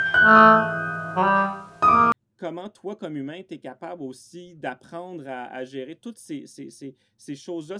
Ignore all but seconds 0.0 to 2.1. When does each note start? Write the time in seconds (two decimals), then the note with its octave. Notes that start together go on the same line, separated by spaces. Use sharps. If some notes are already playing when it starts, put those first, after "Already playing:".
Already playing: G6
0.14 F#6
0.25 A3
0.35 D#6
1.17 F#3
1.23 G3
1.82 D#6
1.88 A#3 D6